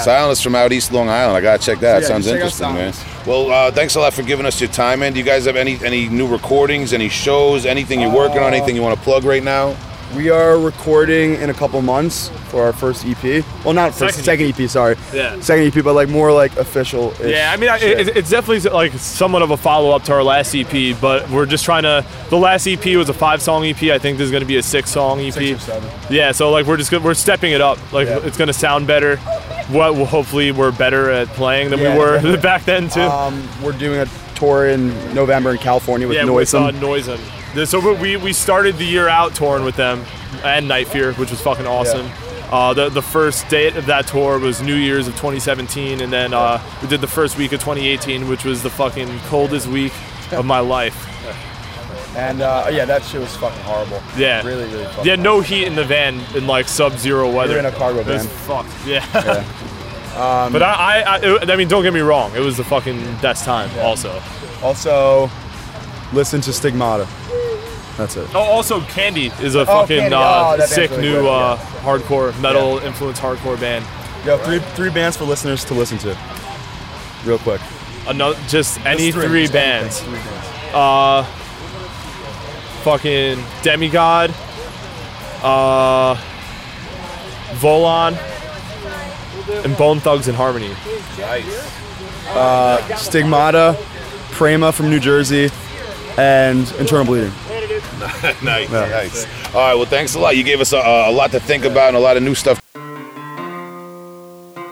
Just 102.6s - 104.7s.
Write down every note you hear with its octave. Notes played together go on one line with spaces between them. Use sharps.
D3
C3
D3
F2 F3
F3